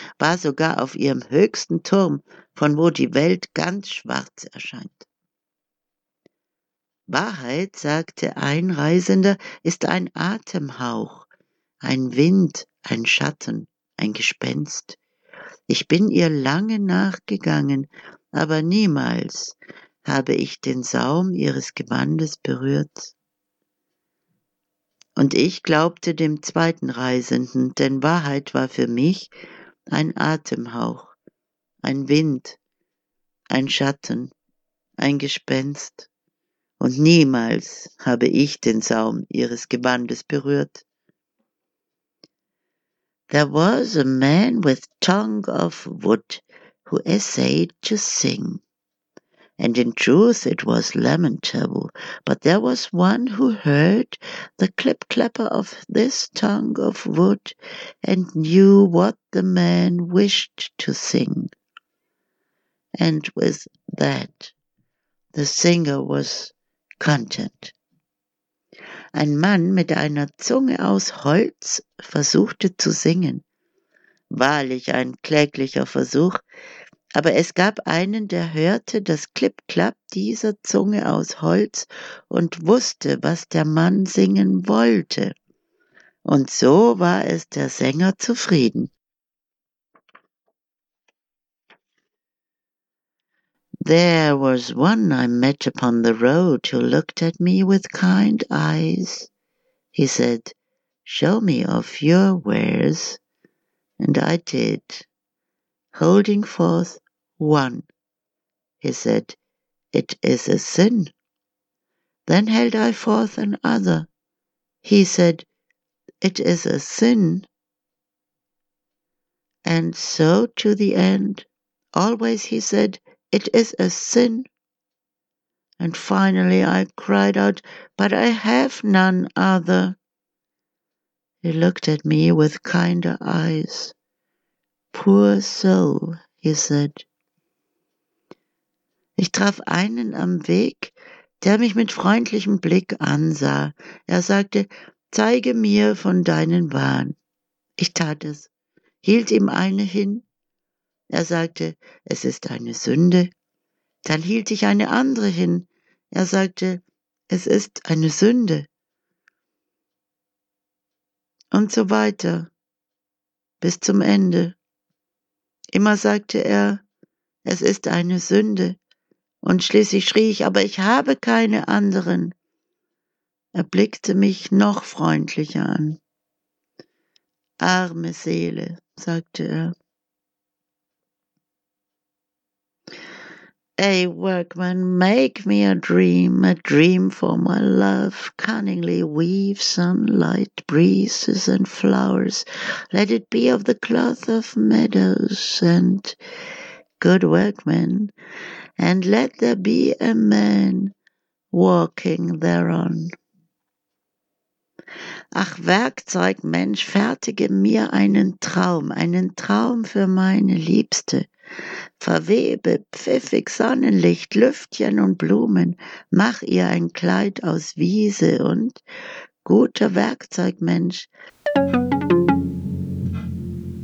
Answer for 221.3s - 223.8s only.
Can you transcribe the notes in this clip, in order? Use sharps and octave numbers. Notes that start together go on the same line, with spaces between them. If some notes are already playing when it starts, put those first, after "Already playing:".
D5
F#1 C#4 C#5
B3 B4
C#3 C#4
D4
F3 F4
F2 C#4
F#1
F1
F3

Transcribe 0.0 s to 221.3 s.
war sogar auf ihrem höchsten Turm, von wo die Welt ganz schwarz erscheint. Wahrheit, sagte Einreisender, ist ein Atemhauch, ein Wind, ein Schatten, ein Gespenst. Ich bin ihr lange nachgegangen, aber niemals habe ich den Saum ihres Gewandes berührt. Und ich glaubte dem zweiten Reisenden, denn Wahrheit war für mich ein Atemhauch, ein Wind, ein Schatten, ein Gespenst, und niemals habe ich den Saum ihres Gewandes berührt. There was a man with tongue of wood who essayed to sing. and in truth it was lamentable. But there was one who heard the clip clapper of this tongue of wood, and knew what the man wished to sing. And with that the singer was content. Ein Mann mit einer Zunge aus Holz versuchte zu singen. Wahrlich ein kläglicher Versuch, aber es gab einen, der hörte das Klipp-Klapp dieser Zunge aus Holz und wusste, was der Mann singen wollte. Und so war es der Sänger zufrieden. There was one I met upon the road who looked at me with kind eyes. He said, Show me of your wares. And I did, holding forth one. He said, It is a sin. Then held I forth another. He said, It is a sin. And so to the end, always he said, It is a sin. And finally I cried out, But I have none other. He looked at me with kinder eyes. Poor soul, he said. Ich traf einen am Weg, der mich mit freundlichem Blick ansah. Er sagte, zeige mir von deinen Waren. Ich tat es, hielt ihm eine hin. Er sagte, es ist eine Sünde. Dann hielt ich eine andere hin. Er sagte, es ist eine Sünde. Und so weiter, bis zum Ende. Immer sagte er, es ist eine Sünde. Und schließlich schrie ich, aber ich habe keine anderen. Er blickte mich noch freundlicher an. Arme Seele, sagte er. A workman, make me a dream, a dream for my love. Cunningly weave sunlight, breezes, and flowers. Let it be of the cloth of meadows and good workman. and let there be a man walking thereon. Ach Werkzeug, Mensch, fertige mir einen Traum, einen Traum für meine Liebste. Verwebe pfiffig Sonnenlicht, Lüftchen und Blumen, mach ihr ein Kleid aus Wiese und guter Werkzeugmensch,